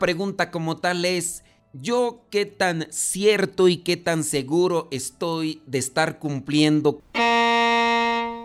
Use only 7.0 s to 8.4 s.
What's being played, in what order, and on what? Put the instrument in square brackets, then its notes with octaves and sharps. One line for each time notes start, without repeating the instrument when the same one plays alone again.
[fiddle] A#3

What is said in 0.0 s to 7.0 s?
pregunta como tal es, ¿yo qué tan cierto y qué tan seguro estoy de estar cumpliendo